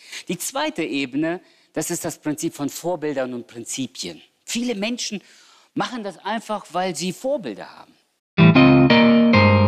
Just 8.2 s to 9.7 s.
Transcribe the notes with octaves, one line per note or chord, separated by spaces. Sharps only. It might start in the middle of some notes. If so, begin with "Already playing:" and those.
A2 E3 G3
C#2 C4 F4 D#5
A#3 A#4 D5 D#5
G2 G#3 A#4 C5